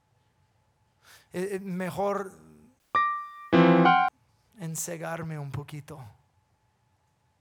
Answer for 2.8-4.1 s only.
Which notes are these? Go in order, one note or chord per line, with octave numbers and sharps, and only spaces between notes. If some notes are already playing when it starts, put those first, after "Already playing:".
D6 A#6
E3 F3 C4
F#5 G5 C6 F6